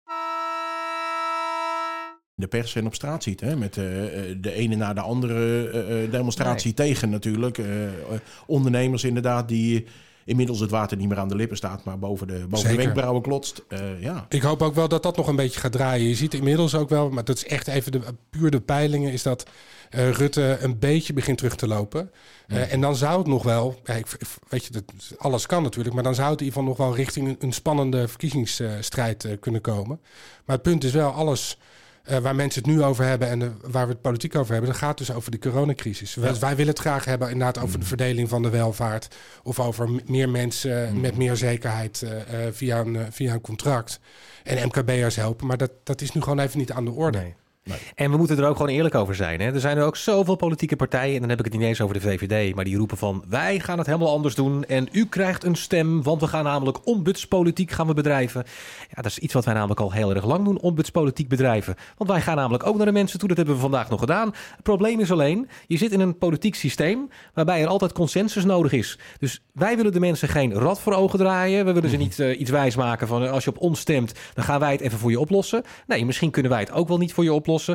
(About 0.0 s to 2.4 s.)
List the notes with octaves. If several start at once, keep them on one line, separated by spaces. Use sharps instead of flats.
E4 A#5 E6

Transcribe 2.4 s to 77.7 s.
de pers en op straat ziet. Hè? Met eh, eh, de ene na de andere demonstratie tegen natuurlijk. Ondernemers inderdaad die, inmiddels het water niet meer aan de lippen staat, maar boven de, boven de wenkbrauwen klotst. Eh, ja. Ik hoop ook wel dat dat nog een beetje gaat draaien. Je ziet inmiddels ook wel, maar dat is echt even de, puur de peilingen, is dat eh, Rutte een beetje begint terug te lopen. Eh, en dan zou het nog wel, ik, weet je, dat, alles kan natuurlijk, maar dan zou het in ieder geval nog wel richting een, een spannende verkiezingsstrijd eh, kunnen komen. Maar het punt is wel, alles waar mensen het nu over hebben en waar we het politiek over hebben, dat gaat dus over de coronacrisis. Wij, wij willen het graag hebben inderdaad over de verdeling van de welvaart of over meer mensen met meer zekerheid via, een, via een contract en MKB'ers helpen. Maar dat, dat is nu gewoon even niet aan de orde. Nee. En we moeten er ook gewoon eerlijk over zijn. Hè? Er zijn er ook zoveel politieke partijen, en dan heb ik het niet eens over de VVD, maar die roepen van wij gaan het helemaal anders doen en u krijgt een stem, want we gaan namelijk ombudspolitiek gaan we bedrijven. Ja, dat is iets wat wij namelijk al heel erg lang doen, ombudspolitiek bedrijven. Want wij gaan namelijk ook naar de mensen toe, dat hebben we vandaag nog gedaan. Het probleem is alleen, je zit in een politiek systeem waarbij er altijd consensus nodig is. Dus wij willen de mensen geen rad voor ogen draaien. We willen ze niet eh, iets wijsmaken van eh, als je op ons stemt, dan gaan wij het even voor je oplossen. Nee, misschien kunnen wij het ook wel niet voor je oplossen,